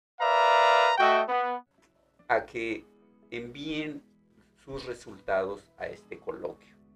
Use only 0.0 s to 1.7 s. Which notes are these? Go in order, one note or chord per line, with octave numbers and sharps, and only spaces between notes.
A#4 B4 D5 E5 F5 A#5
A3 F#4 D#5 E5 G5
B3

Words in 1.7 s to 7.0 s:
a que envíen sus resultados a este coloquio.